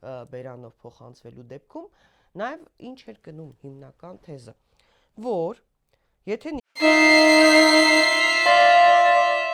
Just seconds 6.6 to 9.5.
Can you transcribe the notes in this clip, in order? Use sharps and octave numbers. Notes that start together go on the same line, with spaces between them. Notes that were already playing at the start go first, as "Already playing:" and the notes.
D#4 F4 E5 C7
D5 F5 C6 A6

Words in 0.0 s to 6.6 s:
բերանով փոխանցվելու դեպքում, նաև ինչ էր գնում հիմնական թեզը, որ եթե